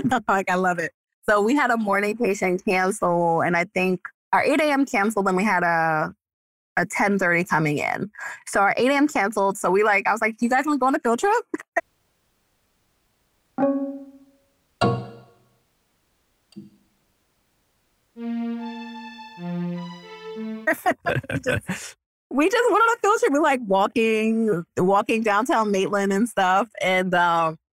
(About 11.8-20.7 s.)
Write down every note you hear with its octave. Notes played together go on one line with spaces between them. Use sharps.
C4 C#4 C#5
B1 A2 B3 A#4 C#5 F5
A#3
A5
A5
F3
B5
A4
A3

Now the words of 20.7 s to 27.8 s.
we, just, we just went on a field trip. We like walking, walking downtown Maitland and stuff, and um,